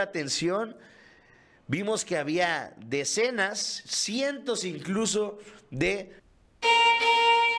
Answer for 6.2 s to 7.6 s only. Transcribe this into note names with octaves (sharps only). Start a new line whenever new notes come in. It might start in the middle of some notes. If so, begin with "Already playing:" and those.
A#4
A#4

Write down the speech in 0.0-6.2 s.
atención Vimos que había decenas, cientos incluso de